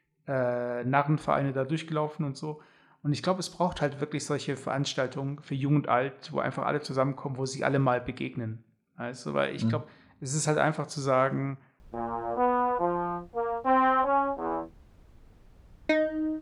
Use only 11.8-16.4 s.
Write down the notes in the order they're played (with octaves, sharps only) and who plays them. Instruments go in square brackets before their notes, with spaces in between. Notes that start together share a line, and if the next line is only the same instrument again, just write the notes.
[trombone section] A#2
B3
F3
A#3
C4
C#4
E2
[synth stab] D#4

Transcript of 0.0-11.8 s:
äh, Narrenvereine da durchgelaufen und so. Und ich glaube, es braucht halt wirklich solche Veranstaltungen für Jung und Alt, wo einfach alle zusammenkommen, wo sie alle mal begegnen. Weißt du, weil ich mhm. glaube, es ist halt einfach zu sagen,